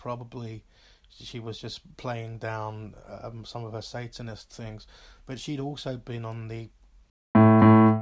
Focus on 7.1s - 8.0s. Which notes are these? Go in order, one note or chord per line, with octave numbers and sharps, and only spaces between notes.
A2
A2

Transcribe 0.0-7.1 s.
probably she was just playing down um, some of her Satanist things, but she'd also been on the